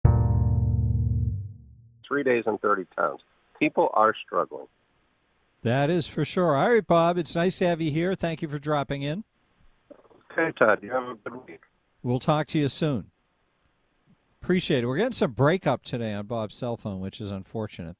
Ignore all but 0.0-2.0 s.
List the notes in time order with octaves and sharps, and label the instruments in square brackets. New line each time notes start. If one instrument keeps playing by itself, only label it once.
[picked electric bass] D2 G2 A#2 D3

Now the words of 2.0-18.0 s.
three days in 30 towns. People are struggling. That is for sure. All right, Bob, it's nice to have you here. Thank you for dropping in. Okay, Todd, you have a good week. We'll talk to you soon. Appreciate it. We're getting some breakup today on Bob's cell phone, which is unfortunate,